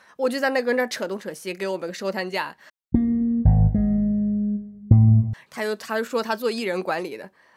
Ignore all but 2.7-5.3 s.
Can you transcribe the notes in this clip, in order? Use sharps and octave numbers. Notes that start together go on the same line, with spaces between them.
A#3
G#1
G#3
A2